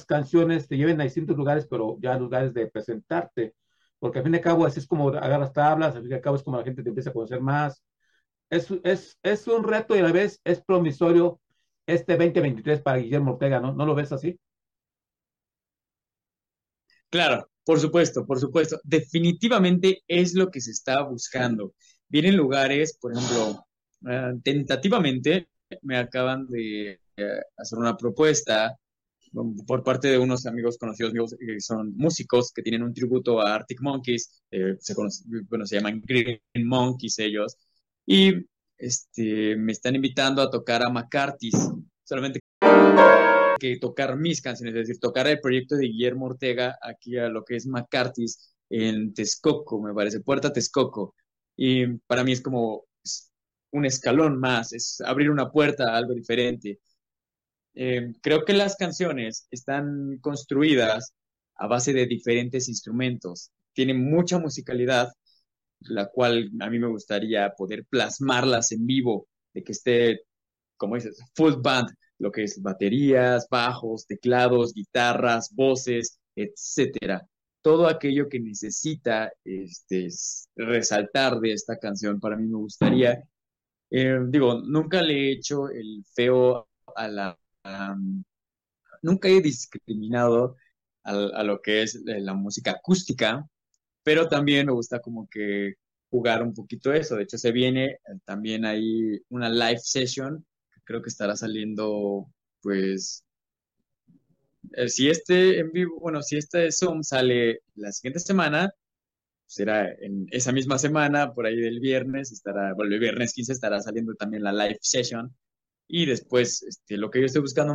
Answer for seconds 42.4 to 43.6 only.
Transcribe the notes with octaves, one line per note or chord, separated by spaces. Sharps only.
G3 A3 A#3 D4 D#4
E4 A#4 C5 C#5 A#5 C#6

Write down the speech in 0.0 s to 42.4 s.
canciones te lleven a distintos lugares, pero ya lugares de presentarte. porque al fin y al cabo así es como agarras tablas, al fin y al cabo es como la gente te empieza a conocer más. Es, es, es un reto y a la vez es promisorio este 2023 para Guillermo Ortega, ¿no? ¿No lo ves así? Claro, por supuesto, por supuesto. Definitivamente es lo que se está buscando. Vienen lugares, por ejemplo, eh, tentativamente me acaban de eh, hacer una propuesta por parte de unos amigos conocidos míos que son músicos que tienen un tributo a Arctic Monkeys, eh, se, bueno, se llaman Green Monkeys ellos, y este, me están invitando a tocar a McCarthy's, solamente